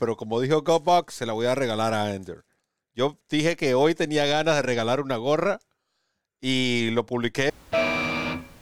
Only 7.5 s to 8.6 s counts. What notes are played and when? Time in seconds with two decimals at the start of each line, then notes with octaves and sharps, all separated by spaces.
7.73 E2 D#3 C#5 E5 D6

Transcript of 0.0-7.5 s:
pero como dijo Gobbox, se la voy a regalar a Ender. Yo dije que hoy tenía ganas de regalar una gorra y lo publiqué